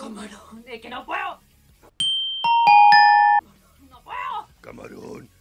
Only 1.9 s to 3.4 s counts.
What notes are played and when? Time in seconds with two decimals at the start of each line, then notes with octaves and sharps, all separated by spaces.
2.00 G7
2.44 A#5
2.67 G#5
2.92 A6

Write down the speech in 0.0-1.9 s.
Camarón, es que no puedo.